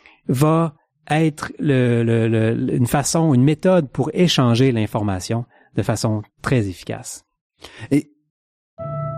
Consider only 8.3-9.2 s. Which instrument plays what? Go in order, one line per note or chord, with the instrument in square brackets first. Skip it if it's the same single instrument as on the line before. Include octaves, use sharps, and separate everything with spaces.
[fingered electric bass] E2 A#2 D3 [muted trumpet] E5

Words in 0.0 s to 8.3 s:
va être le, une façon, une méthode pour échanger l'information de façon très efficace. Et